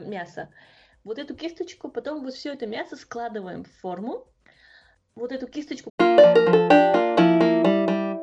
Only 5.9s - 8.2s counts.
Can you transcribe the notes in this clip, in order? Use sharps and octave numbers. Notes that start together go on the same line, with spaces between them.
A#3 F4
D5
F3
A#4
F3
A4
D4 G4
A#3 F4
F3 E4
A#3
G3
G3